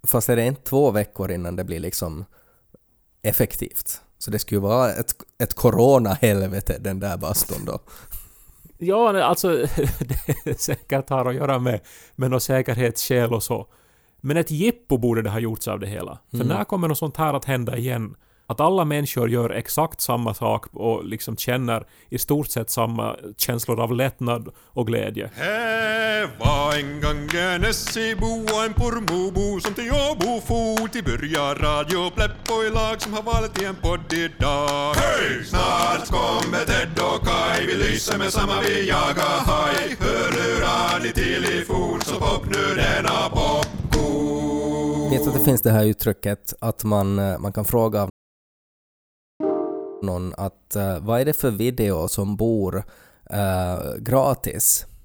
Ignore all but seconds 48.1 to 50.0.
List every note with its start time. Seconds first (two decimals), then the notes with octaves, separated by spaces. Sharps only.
49.40 D#4
49.43 G4
49.46 A4
49.49 F4